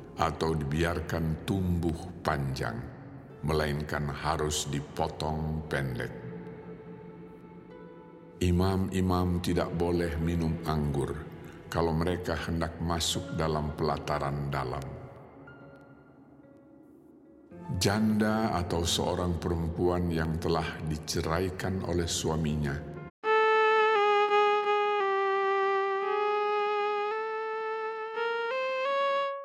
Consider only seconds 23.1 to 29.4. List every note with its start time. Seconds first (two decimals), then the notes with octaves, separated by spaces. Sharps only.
23.26 A4
23.96 G#4
24.30 G#4
24.66 G#4
25.00 G4
26.06 G#4
27.11 A4
28.16 A#4
28.51 C5
28.86 C#5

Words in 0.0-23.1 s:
atau dibiarkan tumbuh panjang, melainkan harus dipotong pendek. Imam-imam tidak boleh minum anggur kalau mereka hendak masuk dalam pelataran dalam Janda atau seorang perempuan yang telah diceraikan oleh suaminya,